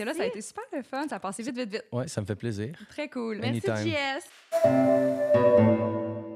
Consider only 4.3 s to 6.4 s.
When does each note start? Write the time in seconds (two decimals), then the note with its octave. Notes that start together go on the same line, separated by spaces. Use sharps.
4.53 E5
4.64 C3 D5
5.34 B2
5.57 A2